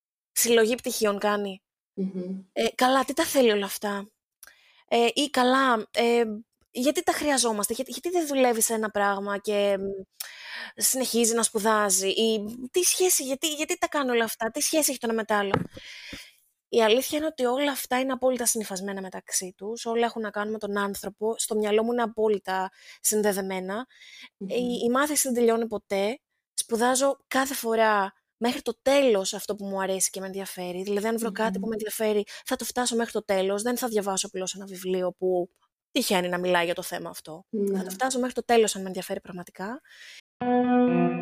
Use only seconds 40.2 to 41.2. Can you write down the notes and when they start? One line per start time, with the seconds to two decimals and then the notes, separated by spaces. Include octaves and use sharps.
40.41 B3
40.64 B3
40.88 F3